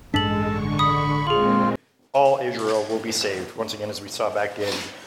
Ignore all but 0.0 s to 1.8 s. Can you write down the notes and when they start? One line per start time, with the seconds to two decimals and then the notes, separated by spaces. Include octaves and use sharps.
0.14 A1 G2 G#3 D4 A4 A5 B6 F#7
0.47 D3 C#6
0.79 B5 D#6
1.27 A#2 G#3 C4 F4 G#4 F#7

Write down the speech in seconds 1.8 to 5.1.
all Israel will be saved. Once again, as we saw back in